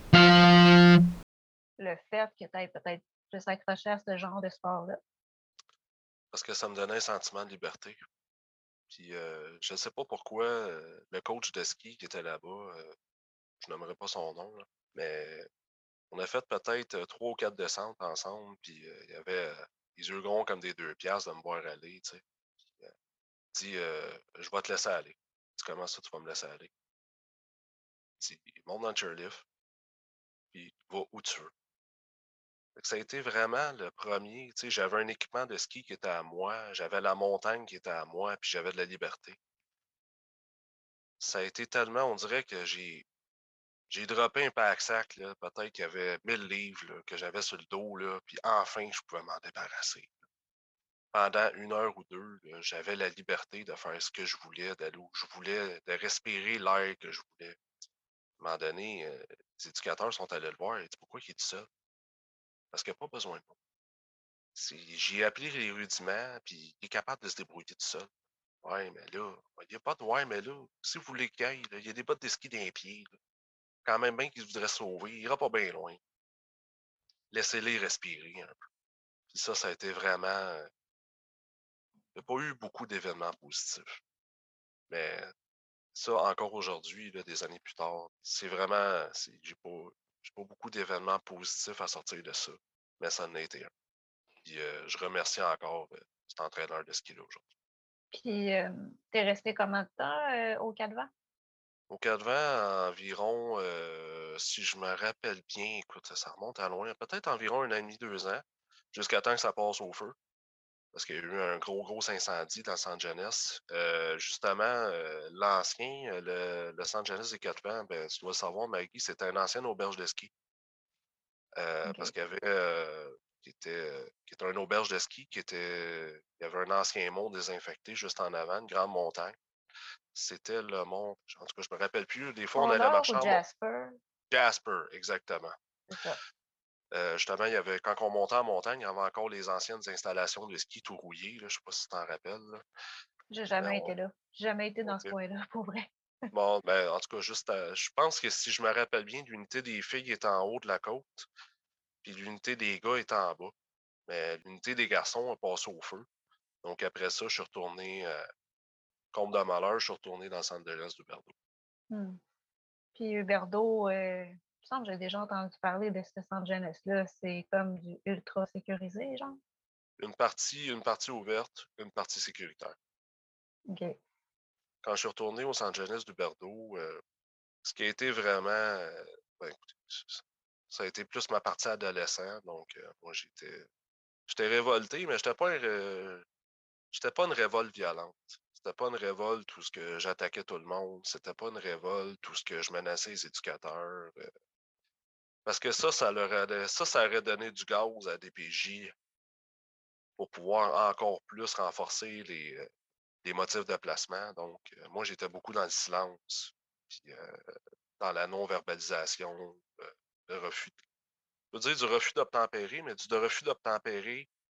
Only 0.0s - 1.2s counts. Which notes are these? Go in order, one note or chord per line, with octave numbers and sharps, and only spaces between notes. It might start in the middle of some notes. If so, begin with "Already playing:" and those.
F3 F5